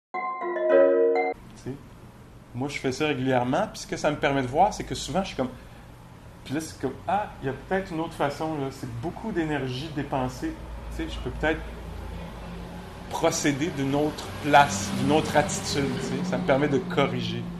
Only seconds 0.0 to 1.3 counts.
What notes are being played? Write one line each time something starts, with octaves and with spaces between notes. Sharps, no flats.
F#4 F#5
F4 F5
D#5
C#4 F4 A#4 C#5 D#5
F#5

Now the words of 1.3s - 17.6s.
tu sais. Moi, je fais ça régulièrement, puis ce que ça me permet de voir, c'est que souvent, je suis comme. Puis là, c'est comme Ah, il y a peut-être une autre façon, là. C'est beaucoup d'énergie dépensée. Je peux peut-être procéder d'une autre place, d'une autre attitude. Ça me permet de corriger,